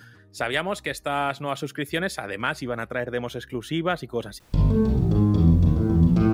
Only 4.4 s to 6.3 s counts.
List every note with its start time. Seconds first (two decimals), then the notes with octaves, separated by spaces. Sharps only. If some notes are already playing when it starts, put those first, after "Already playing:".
4.54 G1
4.70 A3
4.85 C2
4.97 A1
5.11 G#2
5.34 E2
5.48 F1
5.62 D#2
5.76 A2
5.90 E2
6.03 A#1
6.16 A2